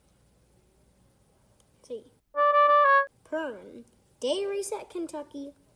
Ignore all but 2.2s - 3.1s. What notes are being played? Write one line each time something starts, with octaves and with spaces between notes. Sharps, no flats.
D5
D5
D5
C#5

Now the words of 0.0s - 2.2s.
See,